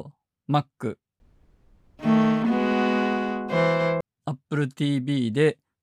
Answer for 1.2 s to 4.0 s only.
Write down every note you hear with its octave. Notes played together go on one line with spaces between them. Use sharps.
D#3 A3
G#3 B3 F#4
E3 C5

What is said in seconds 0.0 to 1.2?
Mac、